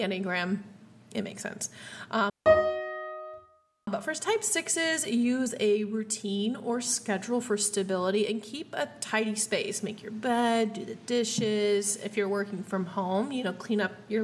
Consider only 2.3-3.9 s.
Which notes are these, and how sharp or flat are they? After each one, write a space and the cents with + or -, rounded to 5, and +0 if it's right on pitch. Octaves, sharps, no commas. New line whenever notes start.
F#4 +0 D#5 +0